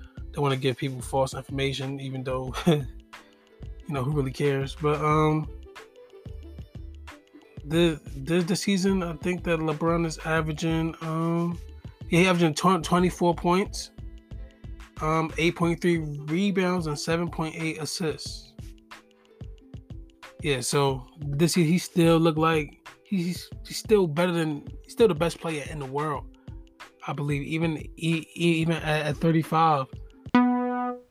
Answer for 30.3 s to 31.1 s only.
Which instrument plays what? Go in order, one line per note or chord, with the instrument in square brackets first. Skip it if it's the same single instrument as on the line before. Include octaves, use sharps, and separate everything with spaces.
[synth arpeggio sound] B3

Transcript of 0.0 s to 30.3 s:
Don't want to give people false information, even though you know who really cares. But um, the this the season I think that LeBron is averaging um, yeah, he averaging 24 points, um, 8.3 rebounds, and 7.8 assists. Yeah, so this year he still look like he's he's still better than he's still the best player in the world. I believe even he, even at, at 35.